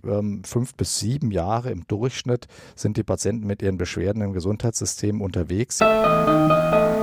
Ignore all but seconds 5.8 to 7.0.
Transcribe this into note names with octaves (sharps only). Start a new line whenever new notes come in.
A3 E5
E2 D#5
D#3 D#5
E2 D#5
A3 D#5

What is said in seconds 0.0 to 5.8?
Ähm, fünf bis sieben Jahre im Durchschnitt sind die Patienten mit ihren Beschwerden im Gesundheitssystem unterwegs.